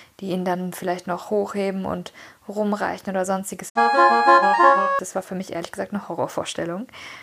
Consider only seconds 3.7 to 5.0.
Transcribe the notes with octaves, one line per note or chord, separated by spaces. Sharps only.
A#3 G#5
C#4 F4
A#3
C#4 F4
G3 G#5
A#5
C#4 F4 C#5
G3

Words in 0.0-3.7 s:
die ihn dann vielleicht noch hochheben und rumreichen oder sonstiges.